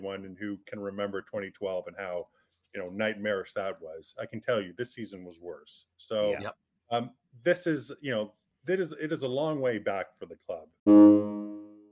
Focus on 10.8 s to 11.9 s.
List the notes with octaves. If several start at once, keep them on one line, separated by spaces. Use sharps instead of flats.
G#2